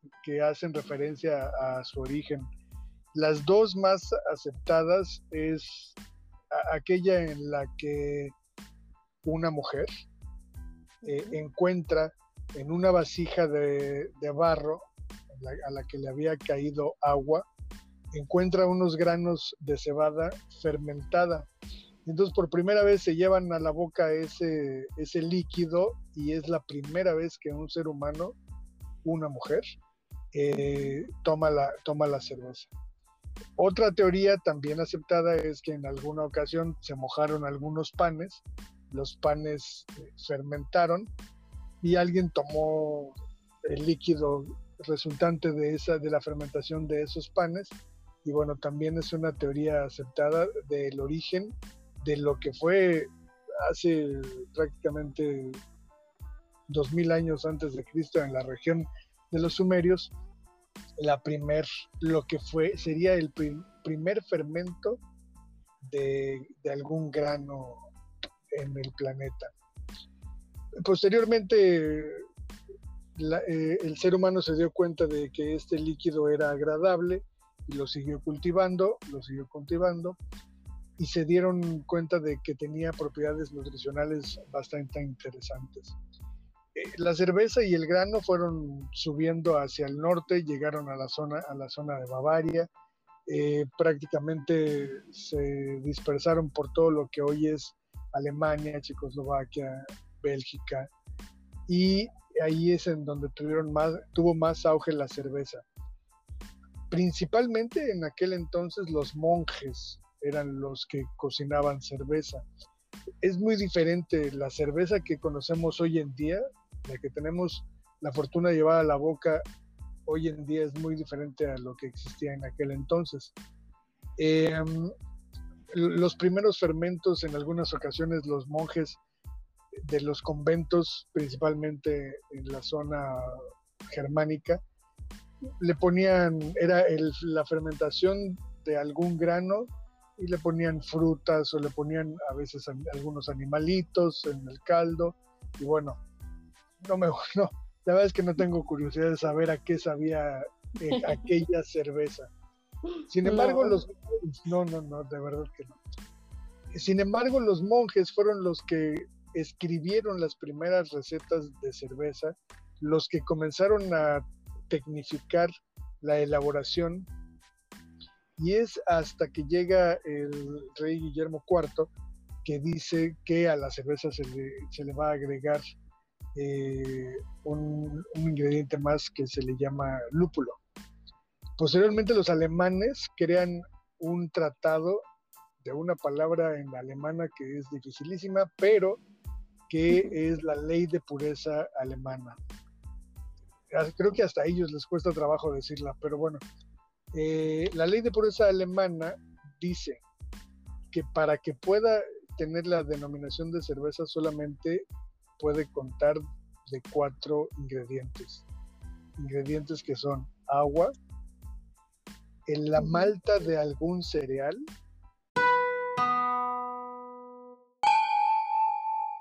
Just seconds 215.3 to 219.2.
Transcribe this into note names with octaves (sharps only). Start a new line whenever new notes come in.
B4
B3
G#5 A5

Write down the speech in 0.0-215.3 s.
que hacen referencia a su origen las dos más aceptadas es aquella en la que una mujer eh, encuentra en una vasija de, barro a la que le había caído agua, encuentra unos granos de cebada fermentada. Entonces por primera vez se llevan a la boca ese, ese líquido y es la primera vez que un ser humano, una mujer, eh, toma, la, toma la cerveza. Otra teoría también aceptada es que en alguna ocasión se mojaron algunos panes, los panes eh, fermentaron y alguien tomó el líquido resultante de esa de la fermentación de esos panes y bueno, también es una teoría aceptada del origen de lo que fue hace prácticamente dos mil años antes de Cristo en la región de los sumerios la primer, lo que fue, sería el primer fermento de, algún grano en el planeta. Posteriormente, eh, el ser humano se dio cuenta de que este líquido era agradable y lo siguió cultivando, lo siguió cultivando y se dieron cuenta de que tenía propiedades nutricionales bastante interesantes. Eh, la cerveza y el grano fueron subiendo hacia el norte, llegaron a la zona, a la zona de Bavaria, eh, prácticamente se dispersaron por todo lo que hoy es Alemania, Checoslovaquia, Bélgica, y ahí es en donde tuvieron más, tuvo más auge la cerveza. Principalmente en aquel entonces los monjes eran los que cocinaban cerveza. Es muy diferente la cerveza que conocemos hoy en día la que tenemos la fortuna de llevar a la boca hoy en día es muy diferente a lo que existía en aquel entonces. Em, los primeros fermentos, en algunas ocasiones, los monjes de los conventos, principalmente en la zona germánica, le ponían, era la fermentación de algún grano y le ponían frutas o le ponían a veces algunos animalitos en el caldo y bueno, no me no, la verdad es que no tengo curiosidad de saber a qué sabía eh, aquella cerveza. Sin embargo, los no, no, no, de verdad que no. Sin embargo, los monjes fueron los que escribieron las primeras recetas de cerveza, los que comenzaron a tecnificar la elaboración y es hasta que llega el rey Guillermo IV que dice que a la cerveza se le, va a agregar eh, un, ingrediente más que se le llama lúpulo. Posteriormente los alemanes crean un tratado de una palabra en alemana que es dificilísima, pero que es la ley de pureza alemana. Creo que hasta ellos les cuesta trabajo decirla, pero bueno, eh, la ley de pureza alemana dice que para que pueda tener la denominación de cerveza solamente puede contar de cuatro ingredientes. ingredientes que son agua, en la malta de algún cereal,